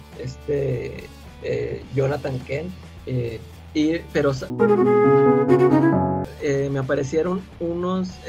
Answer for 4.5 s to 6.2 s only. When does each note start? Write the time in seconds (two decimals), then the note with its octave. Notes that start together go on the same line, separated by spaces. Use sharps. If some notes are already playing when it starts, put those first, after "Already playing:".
Already playing: B2 D#4
4.59 G#3 A#4
4.68 G#4
4.77 F#4
4.81 B2 G#4
5.04 C#3
5.26 B3
5.48 C#3 F#4
5.59 F#4
5.70 C#3 D#4
5.81 E4
5.93 F#2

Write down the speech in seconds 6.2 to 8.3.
eh, me aparecieron unos,